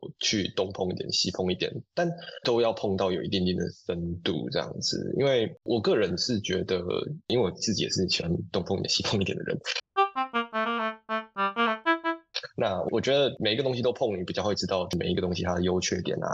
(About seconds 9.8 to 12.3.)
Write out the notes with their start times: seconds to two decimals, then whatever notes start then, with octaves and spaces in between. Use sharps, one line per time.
9.97 G4
10.16 C4
10.34 A#3
10.54 A3
10.66 A#3
10.79 A3
11.09 A3
11.38 G3
11.57 A#3
11.67 A3
11.86 E4
12.05 E4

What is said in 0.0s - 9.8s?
去东碰一点西碰一点，但都要碰到有一定定的深度这样子。因为我个人是觉得，因为我自己也是喜欢东碰一点西碰一点的人，